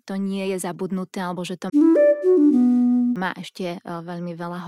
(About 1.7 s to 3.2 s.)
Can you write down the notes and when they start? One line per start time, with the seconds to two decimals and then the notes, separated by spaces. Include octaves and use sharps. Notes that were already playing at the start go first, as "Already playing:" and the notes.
1.73 D4
1.81 E4
1.96 D5
2.23 F#4
2.37 D4
2.52 B3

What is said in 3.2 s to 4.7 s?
má ešte veľmi veľa